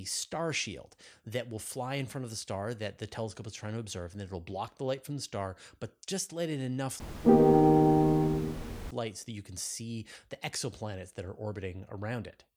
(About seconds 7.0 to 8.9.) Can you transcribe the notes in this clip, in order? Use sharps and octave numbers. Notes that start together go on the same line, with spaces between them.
D#3 A#3 B3 G4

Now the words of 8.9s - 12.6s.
light so that you can see the exoplanets that are orbiting around it.